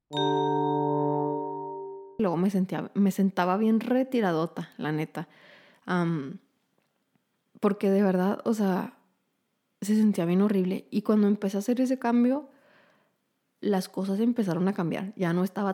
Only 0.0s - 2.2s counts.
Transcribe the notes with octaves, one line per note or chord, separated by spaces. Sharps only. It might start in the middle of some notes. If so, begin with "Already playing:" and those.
D3 G4 A#5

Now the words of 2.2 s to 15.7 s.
y luego me, sentía, me sentaba bien retiradota, la neta. porque de verdad, o sea, se sentía bien horrible. Y cuando empecé a hacer ese cambio, las cosas empezaron a cambiar. Ya no estaba